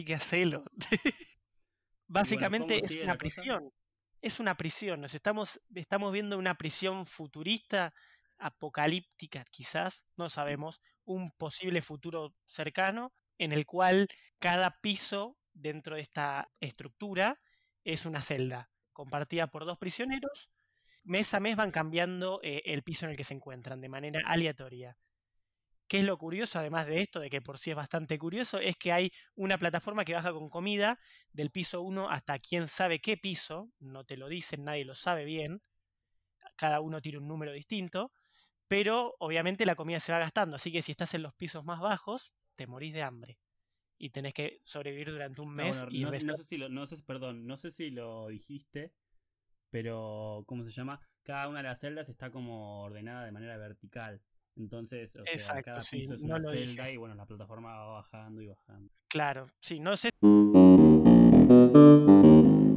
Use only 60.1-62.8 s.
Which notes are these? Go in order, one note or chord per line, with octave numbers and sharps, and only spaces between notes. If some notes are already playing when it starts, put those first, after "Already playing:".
G#2
F#2
D#2
A#1
E1
B2
D3
G2
D#2
G#1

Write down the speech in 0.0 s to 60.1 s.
que hacelo. Básicamente es una prisión. Es una prisión. Nos estamos, estamos viendo una prisión futurista, apocalíptica quizás, no sabemos, un posible futuro cercano en el cual cada piso dentro de esta estructura es una celda compartida por dos prisioneros. Mes a mes van cambiando eh, el piso en el que se encuentran de manera aleatoria. ¿Qué es lo curioso, además de esto, de que por sí es bastante curioso? Es que hay una plataforma que baja con comida del piso 1 hasta quién sabe qué piso, no te lo dicen, nadie lo sabe bien, cada uno tiene un número distinto, pero obviamente la comida se va gastando, así que si estás en los pisos más bajos, te morís de hambre y tenés que sobrevivir durante un mes. y no, sé si lo, no sé, perdón, no sé si lo dijiste, pero ¿cómo se llama? Cada una de las celdas está como ordenada de manera vertical. Entonces, o sea, cada piso es una celda y bueno, la plataforma va bajando y bajando. Claro, sí, no sé